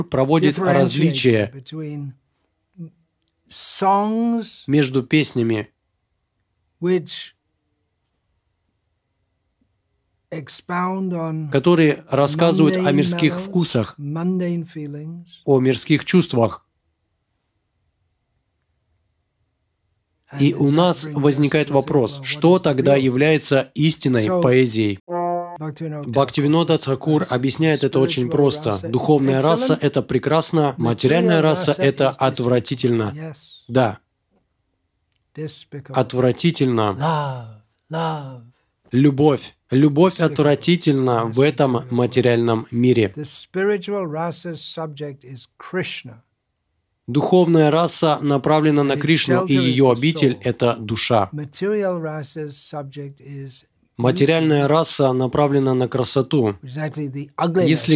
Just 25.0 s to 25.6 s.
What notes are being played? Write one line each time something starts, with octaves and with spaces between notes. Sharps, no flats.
F3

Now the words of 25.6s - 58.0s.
Бхактивинода Тхакур объясняет это очень просто. Духовная раса– это прекрасно, материальная раса– это отвратительно. Да. Отвратительно. Любовь. Любовь отвратительна в этом материальном мире. Духовная раса направлена на Кришну, и ее обитель— это душа. Материальная раса направлена на красоту. Если